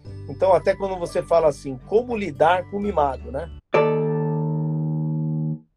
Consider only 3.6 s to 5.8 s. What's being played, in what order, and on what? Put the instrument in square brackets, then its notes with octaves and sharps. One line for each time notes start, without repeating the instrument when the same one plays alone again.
[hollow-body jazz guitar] D#2 A4 D5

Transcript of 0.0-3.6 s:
Então, até quando você fala assim, como lidar com o mimado, né?